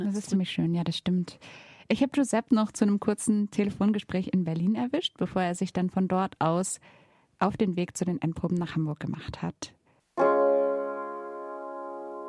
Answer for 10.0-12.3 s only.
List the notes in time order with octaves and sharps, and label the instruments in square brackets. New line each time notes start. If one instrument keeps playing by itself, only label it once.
[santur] G#3 C#4 F4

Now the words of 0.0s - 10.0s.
Das ist ziemlich schön, ja, das stimmt. Ich habe Giuseppe noch zu einem kurzen Telefongespräch in Berlin erwischt, bevor er sich dann von dort aus auf den Weg zu den Endproben nach Hamburg gemacht hat.